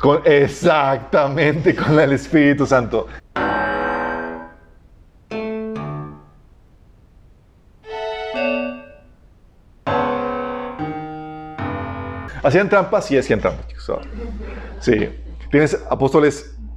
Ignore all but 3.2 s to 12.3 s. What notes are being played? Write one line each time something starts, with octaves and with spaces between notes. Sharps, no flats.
A#1 E2 G#2 C#4 G6
A3
D2
A4 E5 F#5
B3 C#5 D5
C#2 B3 C#4 C5 F#5 A5
D#3
F1 G2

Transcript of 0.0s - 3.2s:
Con, exactamente, con el Espíritu Santo.